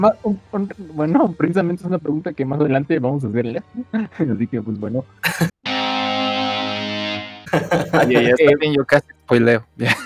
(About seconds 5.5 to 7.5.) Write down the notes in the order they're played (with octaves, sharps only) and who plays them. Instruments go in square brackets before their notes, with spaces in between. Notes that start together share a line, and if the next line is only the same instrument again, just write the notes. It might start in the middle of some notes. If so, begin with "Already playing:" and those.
[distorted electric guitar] G#2 [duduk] C4